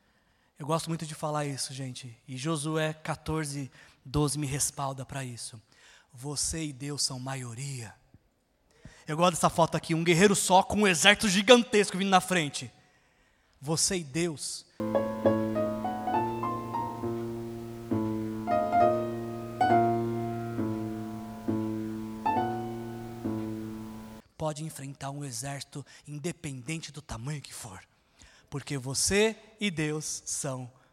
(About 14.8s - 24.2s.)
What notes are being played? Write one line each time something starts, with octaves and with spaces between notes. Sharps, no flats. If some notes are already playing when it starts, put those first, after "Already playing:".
Already playing: A2 C5
C#5
A2 C#5
D#5
F#5
F#5
A#2 A5
C6
A#5
A#2
A2
F5
D#5
F5
A#2 D#5
F#5
A#2 F5
A2
A2
A5
A#2 F#5
A2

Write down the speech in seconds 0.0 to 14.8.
Eu gosto muito de falar isso, gente. E Josué 14, 12 me respalda para isso. Você e Deus são maioria. Eu gosto dessa foto aqui, um guerreiro só com um exército gigantesco vindo na frente. Você e Deus